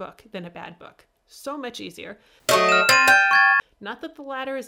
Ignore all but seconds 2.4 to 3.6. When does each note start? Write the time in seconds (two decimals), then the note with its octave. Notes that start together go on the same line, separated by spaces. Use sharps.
2.49 F#3 A3 D#5
2.69 F6 E7
2.89 C4 A6 D#7
3.08 G5
3.31 C#6 G#6 A6